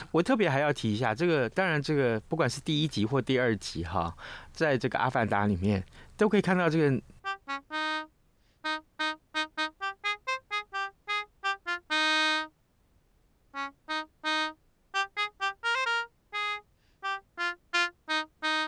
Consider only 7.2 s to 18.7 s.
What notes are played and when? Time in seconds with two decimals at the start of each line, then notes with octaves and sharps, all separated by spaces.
7.25 G4
7.48 C#4
7.71 D#4
8.64 D#4
8.99 D#4
9.35 D#4
9.58 D#4
9.82 G4
10.05 G#4
10.27 C5
10.52 G#4
10.74 G4
11.09 G#4
11.44 G4
11.67 F4
11.91 D#4
13.55 C#4
13.89 D#4
14.25 D#4
14.94 G4
15.17 G#4
15.41 G4
15.64 A#4
15.75 C5
15.86 A#4
16.33 G#4
17.04 G4
17.39 F4
17.74 F4
18.09 D#4
18.43 D#4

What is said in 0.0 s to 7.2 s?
我特别还要提一下，这个当然这个不管是第一集或第二集哈，在这个《阿凡达》里面都可以看到这个